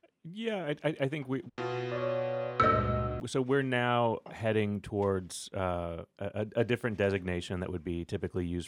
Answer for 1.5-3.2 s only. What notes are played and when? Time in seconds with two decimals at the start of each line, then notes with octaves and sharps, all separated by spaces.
1.58 B2 F4
1.92 C#5 D5
2.60 C#2 G2 A#2 C5 D#5 E6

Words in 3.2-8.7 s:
So we're now heading towards uh, a, a different designation that would be typically used